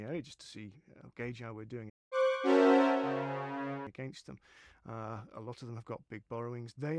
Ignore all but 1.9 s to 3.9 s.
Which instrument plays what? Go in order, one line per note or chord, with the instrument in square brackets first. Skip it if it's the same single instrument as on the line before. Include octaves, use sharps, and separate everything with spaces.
[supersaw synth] C5 C#6 D6 F#6
C#4 F#4 A#4 C5 E5 A5
C#3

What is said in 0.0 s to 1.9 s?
area just to see uh, gauge how we're doing